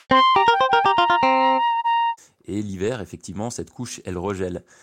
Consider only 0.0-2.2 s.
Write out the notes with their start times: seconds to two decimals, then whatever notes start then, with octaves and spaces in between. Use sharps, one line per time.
0.11 C4 C6
0.36 G4 A#5
0.48 A#4
0.53 G5
0.61 C5
0.68 A#4 G5
0.85 G4 A#5
0.98 F4
1.10 F4
1.23 C4
1.84 A#5